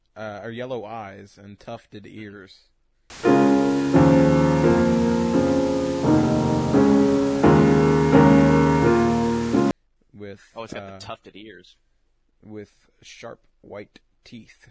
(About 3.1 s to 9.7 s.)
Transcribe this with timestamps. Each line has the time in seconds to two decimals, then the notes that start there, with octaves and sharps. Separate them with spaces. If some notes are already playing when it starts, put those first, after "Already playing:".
3.23 C#3 G#3 F4 A#4
3.93 D#2 C#3 F3 C#4
4.63 F2 F3 A#3 F4
5.34 F2 C#3 F3
6.03 F1 D#2 D#3 A#3 D#4
6.73 C#2 C#3 G#3 C#4
7.43 D#2 C#3 G#3 F4 A#4
8.12 D#2 C#3 G#3 C#4 A#4
8.82 A#2 A#3 F4
9.53 C#3 G#3 F4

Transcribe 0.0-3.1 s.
uh, or yellow eyes, and tufted ears.